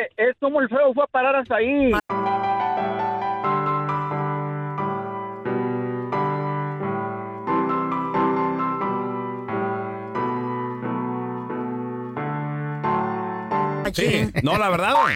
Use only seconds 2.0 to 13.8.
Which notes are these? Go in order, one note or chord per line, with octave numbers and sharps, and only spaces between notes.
A2 G3 B5 D6
G5 B5
G5 B5
F#5 A5
A2 G3 E5 G5
F#5 A5
G5 B5
D3 G3 C6 E6
C6 E6
B5 D6
D3 G3
A2 G3 B5 D6
B2 G3
D3 G3 B5 D6
A2 G3
C3 E3 G3 A5 C6
C6 E6
B5 D6
C3 E3 G3 A5 C6
A5 C6
C6 E6
B2 G3 B5 D6
A2 G3
B2 A3 B5 D6
B2 F#3 A3
B2 A3
D3 A3
A2 F#3 A3 A5 C6
D3 G3 A5 C6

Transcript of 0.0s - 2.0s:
es cómo el feo fue a parar hasta ahí.